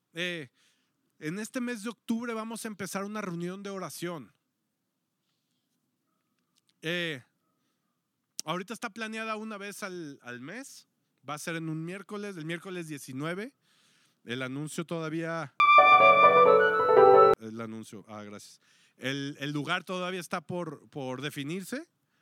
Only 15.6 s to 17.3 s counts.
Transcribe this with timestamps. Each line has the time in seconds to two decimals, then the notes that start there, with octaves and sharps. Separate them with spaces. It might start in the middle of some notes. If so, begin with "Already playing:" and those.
Already playing: D6
15.78 D5 F#5
15.92 F#5
16.00 C#5 E5
16.23 B4 D5
16.36 B4
16.45 A4 C#5 E6
16.59 F#6
16.72 E6
16.79 B4
16.89 A4
16.97 G4 B4
17.14 A4 C#5